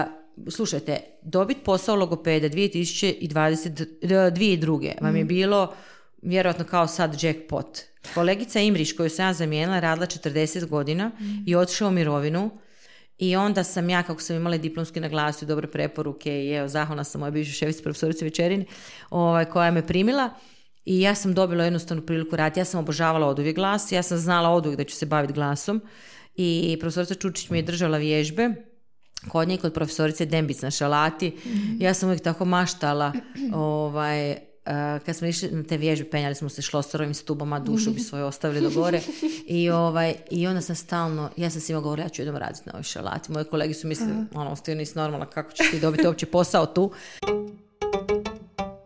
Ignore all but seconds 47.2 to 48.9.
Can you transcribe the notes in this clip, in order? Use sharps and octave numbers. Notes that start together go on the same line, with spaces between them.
G4
G#3 G#4
G#4
G3 G4
G#3 G#4
A3 A4
G3 G4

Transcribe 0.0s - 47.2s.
slušajte, dobit posao logopeda 2020, 2002. vam je bilo vjerojatno kao sad jackpot. Kolegica Imriš koju sam ja zamijenila radila 40 godina i otišla u mirovinu i onda sam ja, kako sam imala diplomski naglasio, dobre preporuke i evo, zahvalna sam mojoj bivšoj šefici profesorici Večerini, ovaj, koja me primila i ja sam dobila jednostavnu priliku raditi. Ja sam obožavala oduvijek glas, ja sam znala oduvijek da ću se baviti glasom i profesorica Čučić mi je držala vježbe kod nje kod profesorice Dembic na šalati. Ja sam uvijek tako maštala ovaj, eh, kad smo išli na te vježbe, penjali smo se šlosorovim stubama, dušu bi svoju ostavili do gore. I, ovaj, I onda sam stalno, ja sam svima govorila, ja ću jednom raditi na ovoj šalati. Moji kolegi su mislili, ono, ti nisi normalna, kako ćeš ti dobiti uopće posao tu.